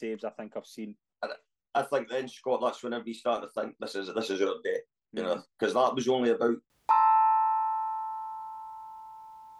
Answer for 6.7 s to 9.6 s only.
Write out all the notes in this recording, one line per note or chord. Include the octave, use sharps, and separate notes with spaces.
A5 A#5 C6 E6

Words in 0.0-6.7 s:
saves I think I've seen. I think then Scott, that's whenever you start to think this is this is our day, you know, because that was only about